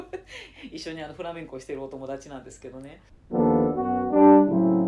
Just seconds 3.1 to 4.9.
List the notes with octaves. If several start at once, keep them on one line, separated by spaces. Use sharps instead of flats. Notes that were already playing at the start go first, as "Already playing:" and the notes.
D#2 F3 A#3 B3 D4 A4
F#2 B3 F#4
G3 D4
A2 C#3 F#3 A3 C4 E4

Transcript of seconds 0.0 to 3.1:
一緒にあのフラメンコしてるお友達なんですけどね。